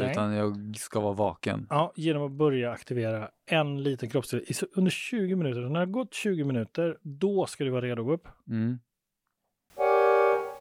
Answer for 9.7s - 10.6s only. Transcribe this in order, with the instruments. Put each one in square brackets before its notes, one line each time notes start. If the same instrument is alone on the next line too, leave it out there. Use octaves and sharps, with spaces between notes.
[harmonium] G4 A#4 C#5 D5 F#5 G#5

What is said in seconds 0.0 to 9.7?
Nej. utan jag ska vara vaken. Ja, genom att börja aktivera en liten kroppsdel under 20 minuter. När det har gått 20 minuter, då ska du vara redo att gå upp. Mm.